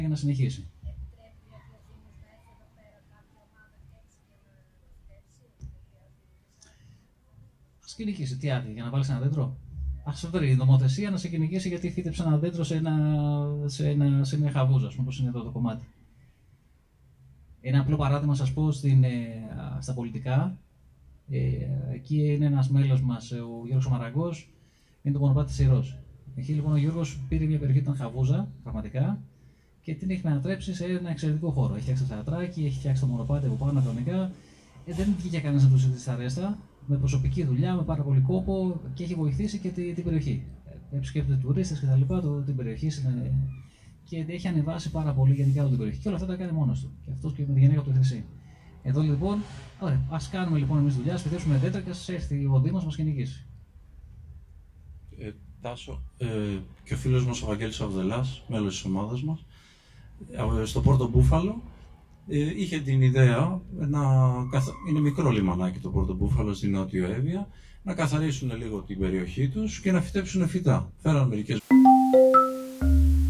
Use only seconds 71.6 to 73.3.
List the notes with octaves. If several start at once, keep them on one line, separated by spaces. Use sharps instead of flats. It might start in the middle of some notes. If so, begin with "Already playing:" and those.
C4
G5
C5
E6
D2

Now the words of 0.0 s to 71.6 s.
για να συνεχίσει. Α κυνηγήσει, τι άδεια, για να βάλεις ένα δέντρο. Α βρει η νομοθεσία να σε κυνηγήσει γιατί φύτεψε ένα δέντρο σε, ένα, σε, ένα, σε μια χαβούζα, ας πούμε, όπως είναι εδώ το κομμάτι. Ένα απλό παράδειγμα σας πω στην, ε, α, στα πολιτικά. Ε, εκεί είναι ένας μέλος μας, ε, ο Γιώργος Μαραγκός, είναι το μονοπάτι της Ιερός. Εκεί λοιπόν ο Γιώργος πήρε μια περιοχή που ήταν χαβούζα, πραγματικά, και την έχει μετατρέψει σε ένα εξαιρετικό χώρο. Έχει φτιάξει το θεατράκι, έχει φτιάξει το μονοπάτι από πάνω κανονικά. Ε, δεν βγήκε κανένας να του ζητήσει τα ρέστα, με προσωπική δουλειά, με πάρα πολύ κόπο και έχει βοηθήσει και τη- την περιοχή. Ε, επισκέπτεται τουρίστες και τα λοιπά, το, την περιοχή είναι και έχει ανεβάσει πάρα πολύ γενικά όλη την περιοχή. Και όλα αυτά τα κάνει μόνος του. Και αυτός και με τη γυναίκα του Χρυσή. Εδώ λοιπόν, ωραία, ας κάνουμε λοιπόν εμείς δουλειά, ας φυτέψουμε δέντρα και ας έρθει ο Δήμος μας κυνηγήσει. Ε, Τάσο, ε, και ο φίλος μας ο Βαγγέλης Αβδελάς, μέλος της ομάδας μας, ε, στο Πόρτο Μπούφαλο, ε, είχε την ιδέα, να, καθα- είναι μικρό λιμανάκι το Πόρτο Μπούφαλο στην Νότιο Εύβοια, να καθαρίσουν λίγο την περιοχή τους και να φυτέψουν φυτά. Φέραν μερικές